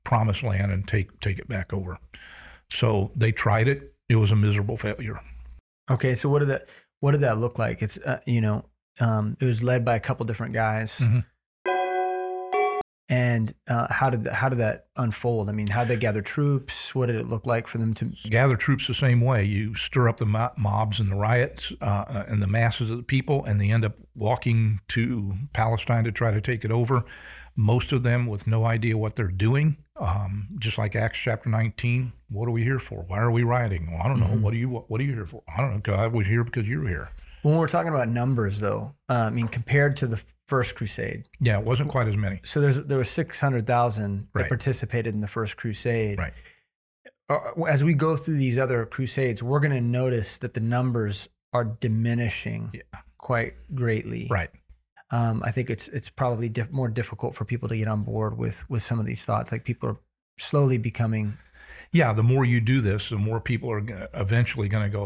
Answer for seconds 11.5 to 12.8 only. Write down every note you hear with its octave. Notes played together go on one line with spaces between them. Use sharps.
F#4 C#5 F#5
G#4 F#5